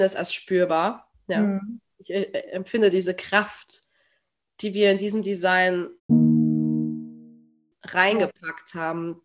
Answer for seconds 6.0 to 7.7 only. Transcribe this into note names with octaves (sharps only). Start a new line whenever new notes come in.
D#3 A#3 D#4